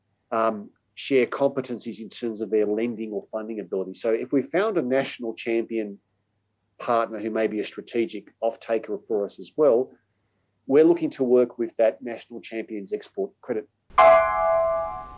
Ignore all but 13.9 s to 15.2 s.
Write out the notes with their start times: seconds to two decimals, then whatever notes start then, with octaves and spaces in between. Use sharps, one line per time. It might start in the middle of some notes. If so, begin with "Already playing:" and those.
13.98 E5 F#5 G#5 C6 D6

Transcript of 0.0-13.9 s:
um, share competencies in terms of their lending or funding ability. So if we found a national champion partner who may be a strategic off-taker for us as well, we're looking to work with that national champions export credit